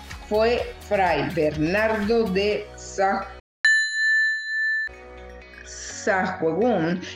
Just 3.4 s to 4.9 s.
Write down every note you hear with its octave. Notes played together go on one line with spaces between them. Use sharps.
A6